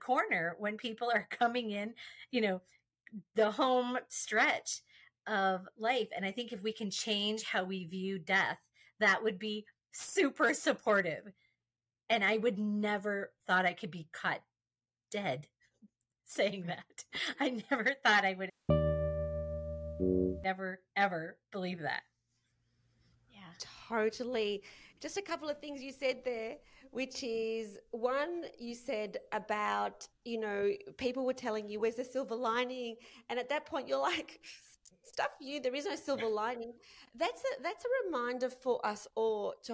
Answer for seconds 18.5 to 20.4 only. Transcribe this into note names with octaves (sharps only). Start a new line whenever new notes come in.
D#2 D5
F#2